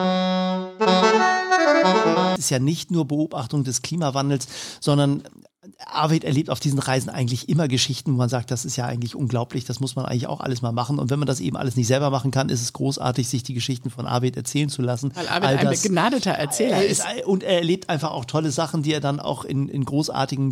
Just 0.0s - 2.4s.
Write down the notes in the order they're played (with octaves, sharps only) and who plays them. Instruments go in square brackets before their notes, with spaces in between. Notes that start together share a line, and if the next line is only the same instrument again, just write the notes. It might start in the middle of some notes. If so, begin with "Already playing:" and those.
Already playing: [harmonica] F#3
A3
F#3
A3
A4
F#4
F#4
E4
D4
E4
F#3
A3
E3
F#3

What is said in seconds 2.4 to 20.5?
ist ja nicht nur Beobachtung des Klimawandels, sondern Arvid erlebt auf diesen Reisen eigentlich immer Geschichten, wo man sagt, das ist ja eigentlich unglaublich, das muss man eigentlich auch alles mal machen. Und wenn man das eben alles nicht selber machen kann, ist es großartig, sich die Geschichten von Arvid erzählen zu lassen. Weil Arvid ein begnadeter Erzähler ist. Und er erlebt einfach auch tolle Sachen, die er dann auch in, in großartigen